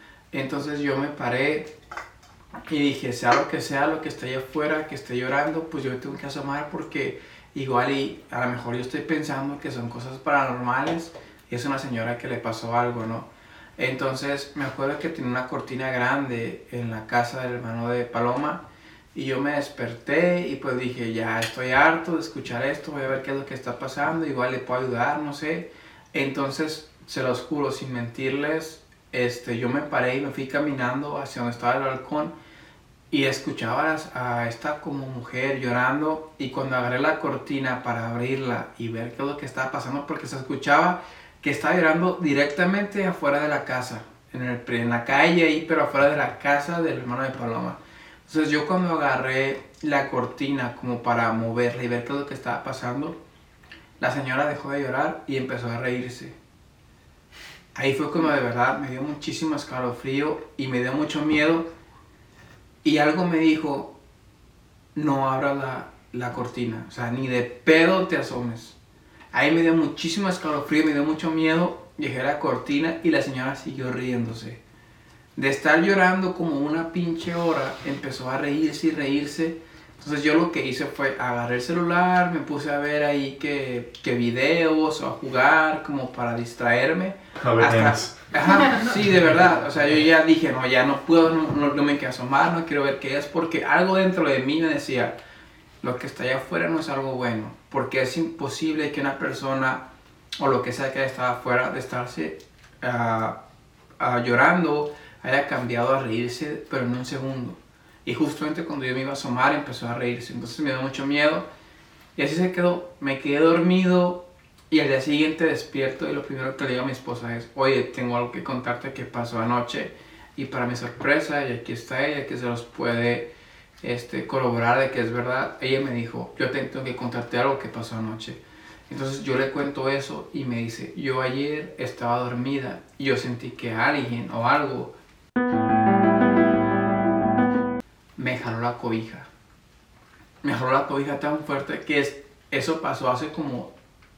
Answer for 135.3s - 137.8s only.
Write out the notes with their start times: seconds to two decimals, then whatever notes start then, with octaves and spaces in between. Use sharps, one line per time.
135.36 B3
135.52 A2
135.69 A2
135.86 G3
136.03 E4
136.21 B3
136.37 E4
136.53 A2
136.71 G3
136.87 G3
137.05 E4
137.21 A2
137.38 B3
137.55 B3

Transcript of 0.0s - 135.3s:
Entonces yo me paré y dije, sea lo que sea, lo que esté allá afuera, que esté llorando, pues yo me tengo que asomar porque igual y a lo mejor yo estoy pensando que son cosas paranormales y es una señora que le pasó algo, ¿no? Entonces me acuerdo que tenía una cortina grande en la casa del hermano de Paloma y yo me desperté y pues dije, ya estoy harto de escuchar esto, voy a ver qué es lo que está pasando, igual le puedo ayudar, no sé. Entonces, se los juro, sin mentirles, este, yo me paré y me fui caminando hacia donde estaba el balcón y escuchaba a esta como mujer llorando y cuando agarré la cortina para abrirla y ver qué es lo que estaba pasando, porque se escuchaba que estaba llorando directamente afuera de la casa, en, el, en la calle ahí, pero afuera de la casa del hermano de Paloma. Entonces yo cuando agarré la cortina como para moverla y ver qué es lo que estaba pasando, la señora dejó de llorar y empezó a reírse. Ahí fue cuando de verdad me dio muchísimo escalofrío y me dio mucho miedo. Y algo me dijo, no abras la, la cortina, o sea, ni de pedo te asomes. Ahí me dio muchísimo escalofrío, me dio mucho miedo. Dejé la cortina y la señora siguió riéndose. De estar llorando como una pinche hora, empezó a reírse y reírse. Entonces yo lo que hice fue agarré el celular, me puse a ver ahí que, que videos o a jugar como para distraerme. A ver, Hasta-. Ajá, sí, de verdad. O sea, yo ya dije, no, ya no puedo, no, no, no me quiero asomar, no quiero ver qué es, porque algo dentro de mí me decía, lo que está allá afuera no es algo bueno, porque es imposible que una persona o lo que sea que estaba afuera de estarse ah, ah, llorando haya cambiado a reírse, pero en un segundo. Y justamente cuando yo me iba a asomar empezó a reírse. Entonces me dio mucho miedo. Y así se quedó. Me quedé dormido y al día siguiente despierto y lo primero que le digo a mi esposa es, oye, tengo algo que contarte que pasó anoche. Y para mi sorpresa, y aquí está ella, que se los puede este, corroborar de que es verdad, ella me dijo, yo tengo que contarte algo que pasó anoche. Entonces yo le cuento eso y me dice, yo ayer estaba dormida y yo sentí que alguien o algo